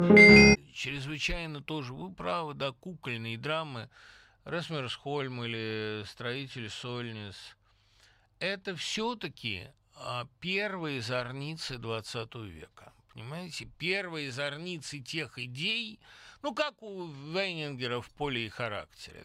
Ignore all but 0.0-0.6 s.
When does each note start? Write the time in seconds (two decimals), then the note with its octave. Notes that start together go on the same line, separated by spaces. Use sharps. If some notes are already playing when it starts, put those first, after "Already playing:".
Already playing: F3
0.10 G#3
0.17 C7
0.29 C#2
0.36 D#7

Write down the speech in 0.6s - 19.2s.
чрезвычайно тоже, вы правы, да, кукольные драмы, Расмерсхольм или Строитель Сольнис, это все-таки э, первые зорницы XX века. Понимаете, первые зорницы тех идей, ну, как у Вейнингера в поле и характере.